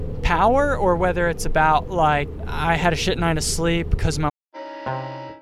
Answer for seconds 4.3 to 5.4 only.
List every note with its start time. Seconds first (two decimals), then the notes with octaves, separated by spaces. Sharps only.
4.55 C#4 D#4 E4
4.86 C3